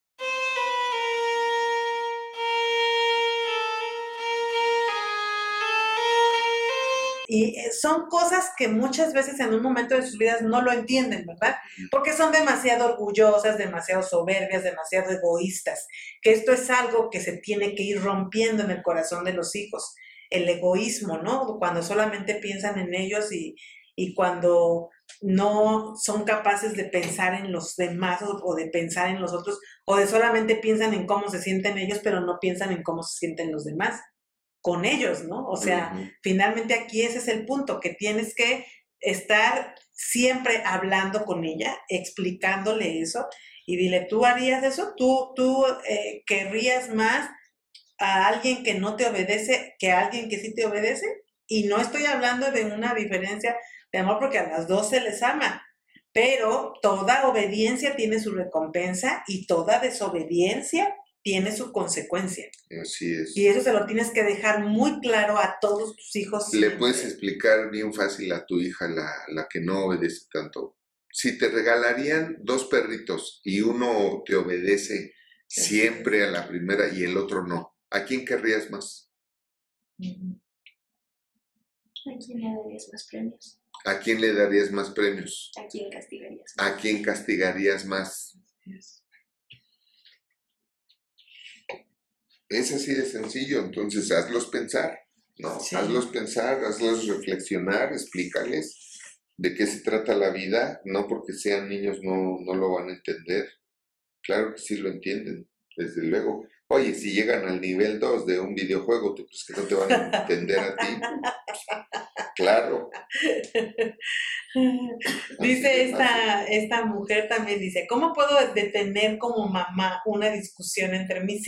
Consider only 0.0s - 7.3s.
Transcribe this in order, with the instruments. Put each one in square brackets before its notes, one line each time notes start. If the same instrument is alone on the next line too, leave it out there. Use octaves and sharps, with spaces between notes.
[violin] C5
B4
A#4
A#4
A4
A#4
A#4
A#4
G#4
A4
A#4
A#4
C5